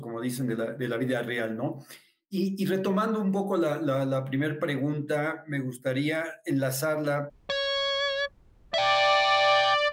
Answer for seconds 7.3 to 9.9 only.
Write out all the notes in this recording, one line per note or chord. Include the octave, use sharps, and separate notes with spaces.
C#5
D5 E5 G5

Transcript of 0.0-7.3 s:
como dicen, de la, vida real, ¿no? Y, retomando un poco la, la primera pregunta, me gustaría enlazarla